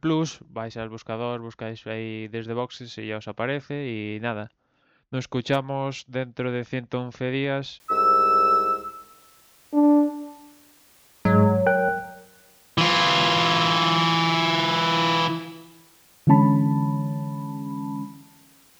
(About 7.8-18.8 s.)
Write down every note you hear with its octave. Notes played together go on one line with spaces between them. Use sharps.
C2 G#2 E6
D4
G#2 F#3 G#3
A#4 G5 F#6
E3 F4
D3 E3 G#3 C#4 A5 B5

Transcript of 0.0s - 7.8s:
Plus, vais al buscador, buscáis ahí desde boxes y ya os aparece y nada. Nos escuchamos dentro de 111 días